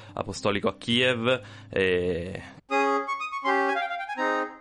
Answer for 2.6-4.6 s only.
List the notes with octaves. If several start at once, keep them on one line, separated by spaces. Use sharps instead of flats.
C#4 G#4 D#6
C#6
D#6
C#6
C#4 G4 C6
G#5
F5
G5
F5
G5
G#5
C4 D#4 G#4 A#5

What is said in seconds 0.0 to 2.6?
apostolico a Kiev, eh,